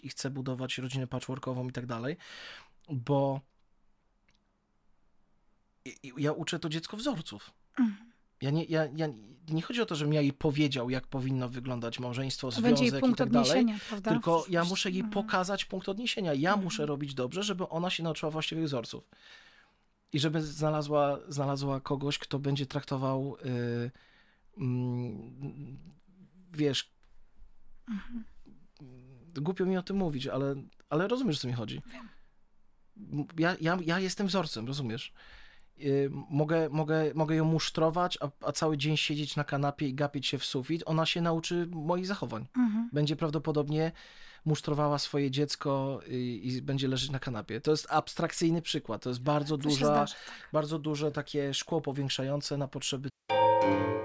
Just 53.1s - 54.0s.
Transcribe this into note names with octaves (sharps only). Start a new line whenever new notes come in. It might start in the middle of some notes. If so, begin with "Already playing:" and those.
A2 C5 G5 A#5
G2
A2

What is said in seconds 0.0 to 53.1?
i chcę budować rodzinę patchworkową i tak dalej, bo ja uczę to dziecko wzorców. Mhm. Ja nie, ja, ja, nie chodzi o to, żebym ja jej powiedział, jak powinno wyglądać małżeństwo, to związek i tak dalej, prawda? tylko ja muszę jej mhm. pokazać punkt odniesienia. Ja mhm. muszę robić dobrze, żeby ona się nauczyła właściwych wzorców. I żeby znalazła, znalazła kogoś, kto będzie traktował, yy, yy, wiesz, mhm. głupio mi o tym mówić, ale, ale rozumiesz, co mi chodzi. Wiem. Ja, ja, ja jestem wzorcem, rozumiesz? Y, mogę, mogę, mogę ją musztrować, a, a, cały dzień siedzieć na kanapie i gapić się w sufit, ona się nauczy moich zachowań. Mhm. Będzie prawdopodobnie musztrowała swoje dziecko i, i, będzie leżeć na kanapie. To jest abstrakcyjny przykład. To jest bardzo to duża, zdarzy, tak. bardzo duże takie szkło powiększające na potrzeby